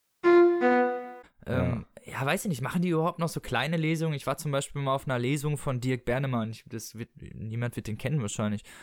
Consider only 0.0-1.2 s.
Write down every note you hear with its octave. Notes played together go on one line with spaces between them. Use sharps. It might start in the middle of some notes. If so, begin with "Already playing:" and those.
F4
B3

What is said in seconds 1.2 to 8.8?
ähm, ja. weiß ich nicht, machen die überhaupt noch so kleine Lesungen? Ich war zum Beispiel mal auf einer Lesung von Dirk Bernemann. Ich, das wird, niemand wird den kennen wahrscheinlich.